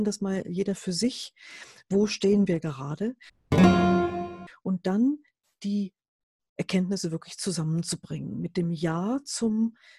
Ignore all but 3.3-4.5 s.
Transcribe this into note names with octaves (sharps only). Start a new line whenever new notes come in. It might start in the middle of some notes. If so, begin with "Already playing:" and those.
D3
F#3
F4